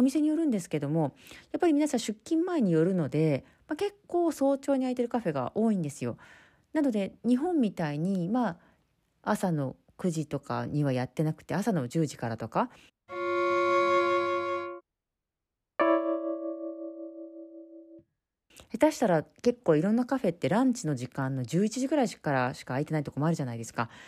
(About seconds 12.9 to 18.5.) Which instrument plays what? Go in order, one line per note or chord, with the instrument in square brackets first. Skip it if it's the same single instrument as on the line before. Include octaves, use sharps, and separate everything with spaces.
[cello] F4 C#5
[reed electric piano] E4 C#5 D5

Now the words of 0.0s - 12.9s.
お店によるんですけどもやっぱり皆さん出勤前によるので、まあ、結構早朝に空いてるカフェが多いんですよ。なので日本みたいにまあ 朝の9時とかにはやってなくて朝の10時からとか